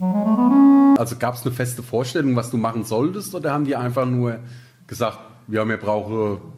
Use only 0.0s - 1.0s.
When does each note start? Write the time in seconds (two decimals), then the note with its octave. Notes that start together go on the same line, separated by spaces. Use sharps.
0.01 F#3
0.13 G#3
0.25 A3
0.37 B3
0.50 C#4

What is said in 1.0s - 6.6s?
Also gab es eine feste Vorstellung, was du machen solltest? Oder haben die einfach nur gesagt, ja, wir brauchen,